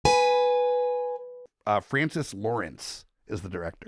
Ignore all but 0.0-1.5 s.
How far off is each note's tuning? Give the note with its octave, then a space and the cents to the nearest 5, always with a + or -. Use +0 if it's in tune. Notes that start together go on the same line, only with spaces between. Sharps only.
B4 +0 G#5 +0